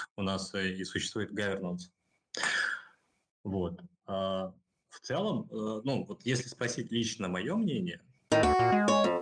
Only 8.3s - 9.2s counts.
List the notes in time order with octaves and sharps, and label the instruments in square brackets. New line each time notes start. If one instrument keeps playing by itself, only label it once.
[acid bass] A2 [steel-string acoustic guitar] D#3
[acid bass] D2 [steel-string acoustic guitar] F#4
[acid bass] A#2
G#3
[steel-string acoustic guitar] C#5
F2